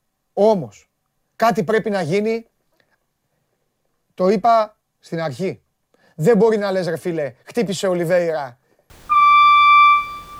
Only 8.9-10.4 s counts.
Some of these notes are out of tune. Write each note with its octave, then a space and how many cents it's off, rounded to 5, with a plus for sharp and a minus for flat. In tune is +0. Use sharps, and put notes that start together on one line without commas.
D6 -5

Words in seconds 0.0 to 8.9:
όμως, κάτι πρέπει να γίνει. Το είπα στην αρχή. Δεν μπορεί να λες ρε φίλε, χτύπησε ο Ολιβέηρα,